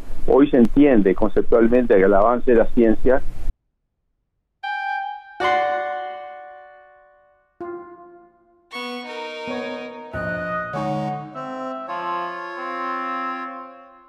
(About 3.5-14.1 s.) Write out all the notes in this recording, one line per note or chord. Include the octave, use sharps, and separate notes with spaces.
G5 G#5
F#4 D5 F#5 C6
F4
B3 C#6
D#4 A#4
B3 C#5
A#1 D#5 F#6
D3 G#3 D#4 C#5 F#5 G#5 C#6
C4 E5
F3 F4 C#5
C4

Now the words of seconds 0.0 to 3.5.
hoy se entiende conceptualmente que el avance de la ciencia